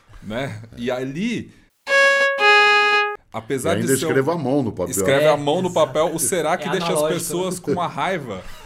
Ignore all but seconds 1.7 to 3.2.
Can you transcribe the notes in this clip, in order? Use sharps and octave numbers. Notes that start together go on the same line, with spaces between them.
C#5
G#4